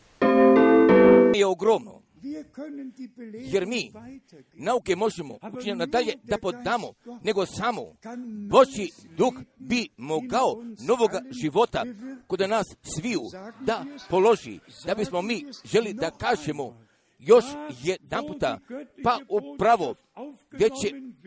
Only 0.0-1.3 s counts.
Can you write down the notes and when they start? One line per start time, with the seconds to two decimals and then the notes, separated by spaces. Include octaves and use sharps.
0.22 A3 C4 G4 C5
0.56 C4 E4 A4
0.89 G3 B3 E4 G4 B4